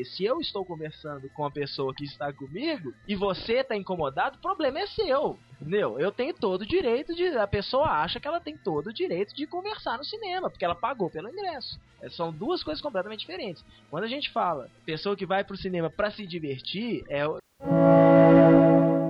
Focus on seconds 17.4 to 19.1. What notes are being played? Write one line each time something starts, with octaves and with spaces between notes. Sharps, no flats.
E3 C#4